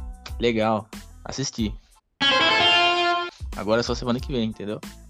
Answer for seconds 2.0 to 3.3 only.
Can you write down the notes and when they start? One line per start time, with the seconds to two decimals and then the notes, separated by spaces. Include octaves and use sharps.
2.22 C#4
2.31 C5
2.41 E4
2.51 A4
2.60 F4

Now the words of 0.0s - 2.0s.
Legal, assisti.